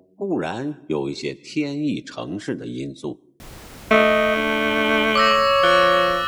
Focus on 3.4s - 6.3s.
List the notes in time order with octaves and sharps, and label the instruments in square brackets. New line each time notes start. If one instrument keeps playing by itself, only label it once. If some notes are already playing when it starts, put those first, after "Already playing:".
[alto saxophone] A3 [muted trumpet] D#5
[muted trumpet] D4
[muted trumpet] C#5 [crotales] D6 E6 A#6
[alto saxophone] F3 [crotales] F#6 A6